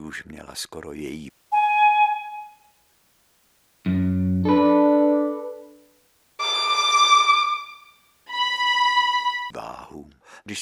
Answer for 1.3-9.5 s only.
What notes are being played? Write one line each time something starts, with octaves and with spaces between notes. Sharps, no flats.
G#5
F#2
D4 A4 B4
D6
B5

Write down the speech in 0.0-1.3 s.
už měla skoro její